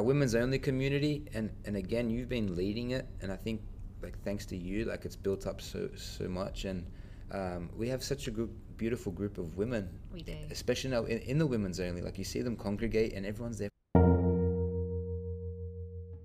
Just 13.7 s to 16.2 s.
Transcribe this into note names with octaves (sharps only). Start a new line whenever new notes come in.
F2 A#4